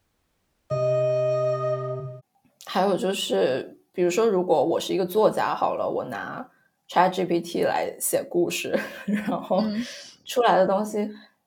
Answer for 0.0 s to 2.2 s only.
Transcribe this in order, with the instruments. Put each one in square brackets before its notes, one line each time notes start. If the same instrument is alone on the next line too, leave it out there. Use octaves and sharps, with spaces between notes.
[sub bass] C3 [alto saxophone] D#5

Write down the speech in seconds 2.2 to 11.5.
还有就是，比如说，如果我是一个作家，好了，我拿 ChatGPT 来写故事，然后出来的东西